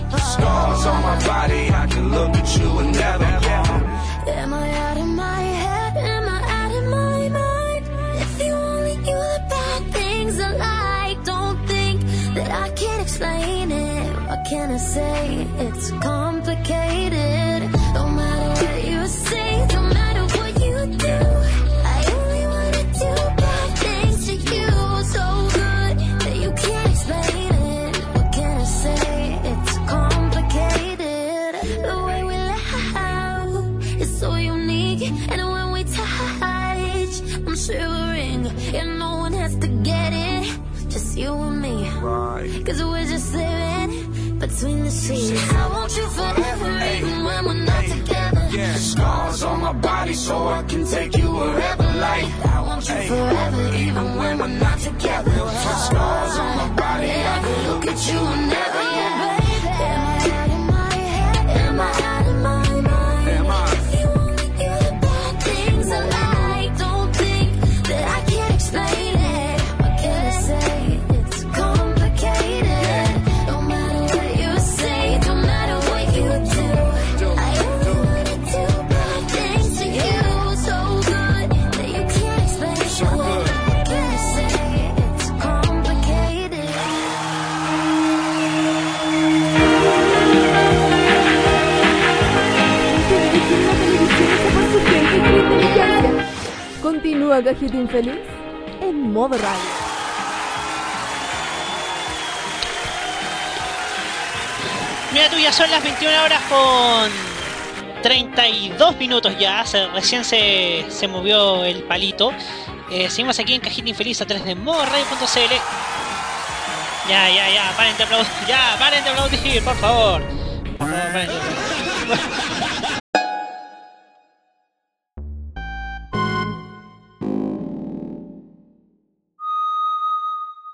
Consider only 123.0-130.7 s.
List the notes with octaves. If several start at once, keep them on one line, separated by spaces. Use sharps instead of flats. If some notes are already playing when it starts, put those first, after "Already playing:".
F#5 G#5
D2
A1 G5
A1 A2 E3 G#3 F#4 C6
G#1 G3 G#3 C4
D#1 F3
D#6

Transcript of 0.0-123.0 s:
Scars on my body, I can look at you and never, yeah. Am I out of my head? Am I out of my mind? If you only knew the bad things I like, don't think that I can't explain it. What can I say? It's complicated. Sheets. I want you forever, even when we're not together. Yeah, scars on my body so I can take you wherever. Like, I want you forever, even when we're not together. Scars on my body, I can look at you and Continúa Cajita Infeliz en modo radio. Mira tú, ya son las 21 horas con 32 minutos ya. se- recién se, se movió el palito. Eh, seguimos aquí en Cajita Infeliz a través de modoradio.cl. Ya, ya, ya, paren de aplaudir. Ya, paren de aplaudir, por favor. Por favor, paren de aplaudir.